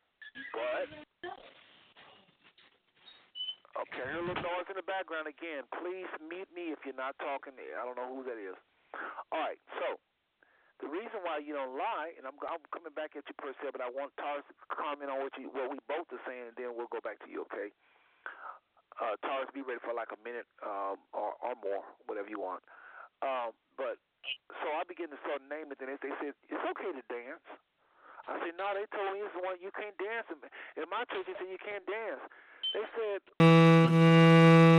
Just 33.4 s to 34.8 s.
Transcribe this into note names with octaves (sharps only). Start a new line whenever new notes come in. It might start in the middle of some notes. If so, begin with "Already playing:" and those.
Already playing: E3
E3